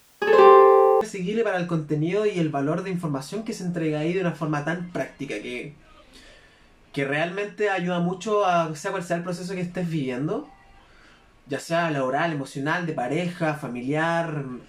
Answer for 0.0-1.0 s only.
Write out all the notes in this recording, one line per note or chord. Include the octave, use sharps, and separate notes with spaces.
G#4
A4
C5
G4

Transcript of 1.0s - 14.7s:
asequible para el contenido y el valor de información que se entrega ahí de una forma tan práctica que, que realmente ayuda mucho a sea cual sea el proceso que estés viviendo, ya sea laboral, emocional, de pareja, familiar,